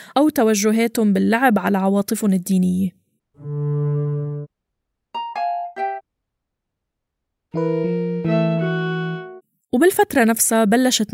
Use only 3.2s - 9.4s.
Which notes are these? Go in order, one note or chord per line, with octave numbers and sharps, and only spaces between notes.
D3
A#5
F5 G#5 A5
G4 E5 G5
E3 E4 A#4 B4
F3
E3 A3 E5
F#4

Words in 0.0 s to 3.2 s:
أو توجهاتهم باللعب على عواطفهم الدينية.